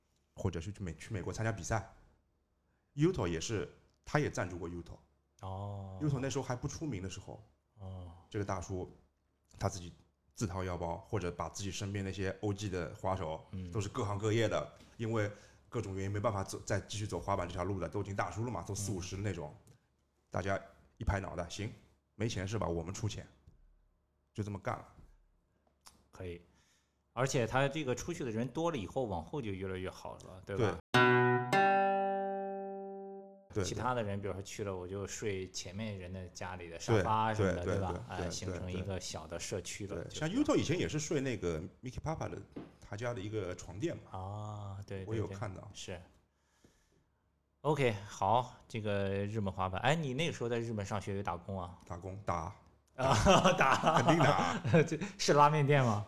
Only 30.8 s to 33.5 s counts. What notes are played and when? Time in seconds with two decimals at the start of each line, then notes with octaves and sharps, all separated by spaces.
30.94 B2
31.53 G3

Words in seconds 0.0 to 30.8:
或者是去美去美国参加比赛。Uto 也是，他也赞助过 Uto。哦 Uto 那时候还不出名的时候，哦这个大叔他自己 自掏腰包，或者把自己身边那些 OG 的滑手，都是各行各业的，因为 各种原因没办法走再继续走滑板这条路的，都已经大叔了嘛，都四五十的那种，大家一拍脑袋，行，没钱是吧？我们出钱，就这么干了。可以。而且他这个出去的人多了以后，往后就越来越好了，对吧？